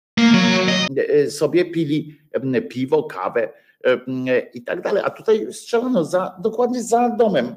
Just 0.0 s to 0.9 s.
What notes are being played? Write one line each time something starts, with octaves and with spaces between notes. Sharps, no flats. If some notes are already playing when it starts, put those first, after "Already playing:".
A#3
F#3
D#5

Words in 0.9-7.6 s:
sobie pili piwo, kawę i tak dalej. A tutaj strzelano za, dokładnie za domem.